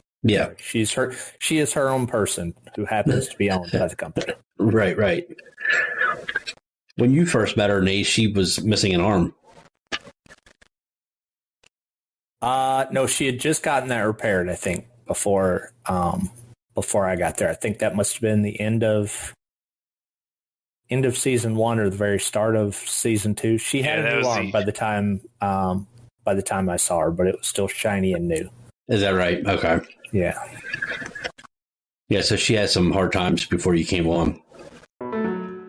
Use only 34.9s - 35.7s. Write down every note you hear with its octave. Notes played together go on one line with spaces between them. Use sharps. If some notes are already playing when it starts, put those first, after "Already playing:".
B2
A3
F#3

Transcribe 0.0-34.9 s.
Yeah. She's her she is her own person who happens to be owned by the company. Right, right. When you first met her, Nate, she was missing an arm. Uh no, she had just gotten that repaired, I think, before um before I got there. I think that must have been the end of end of season one or the very start of season two. She had Yeah, a new arm the- by the time um by the time I saw her, but it was still shiny and new. Is that right? Okay. Yeah. Yeah, so she had some hard times before you came on.